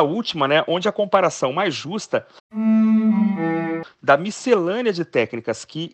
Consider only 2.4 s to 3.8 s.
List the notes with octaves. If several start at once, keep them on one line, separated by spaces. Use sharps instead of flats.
A3
G3
E3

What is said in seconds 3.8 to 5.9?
da miscelânea de técnicas que